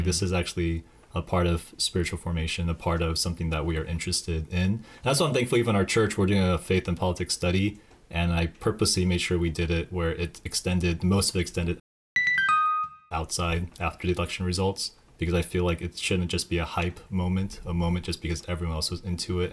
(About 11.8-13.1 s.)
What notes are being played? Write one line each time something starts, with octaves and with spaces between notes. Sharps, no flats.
B6
B6
G6
D#6